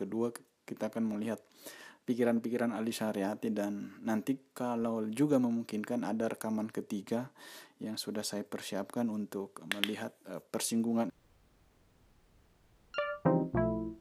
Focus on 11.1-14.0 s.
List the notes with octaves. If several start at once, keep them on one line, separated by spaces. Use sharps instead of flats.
D5 F6
C#3 E3 F3 G3 C4 D#4
B1 F3 A3 E4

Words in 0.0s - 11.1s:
kedua kita akan melihat pikiran-pikiran Ali Syariati dan nanti kalau juga memungkinkan ada rekaman ketiga yang sudah saya persiapkan untuk melihat uh, persinggungan